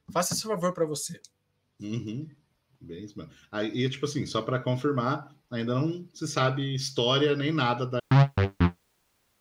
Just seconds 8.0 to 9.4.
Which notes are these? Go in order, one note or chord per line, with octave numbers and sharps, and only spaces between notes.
C3
C#3
G2
F2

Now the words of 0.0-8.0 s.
faça esse favor para você. Uhum. Bem, aí, e tipo assim, só para confirmar, ainda não se sabe história nem nada da